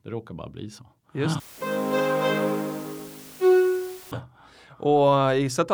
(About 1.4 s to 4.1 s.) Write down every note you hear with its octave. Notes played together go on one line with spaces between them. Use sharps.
D#3 G#3 C4 C5
C5
C5
F#4